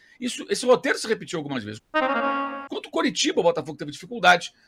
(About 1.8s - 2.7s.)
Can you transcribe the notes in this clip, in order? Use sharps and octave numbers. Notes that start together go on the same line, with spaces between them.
D#4
C4
C#4
A#3
C#4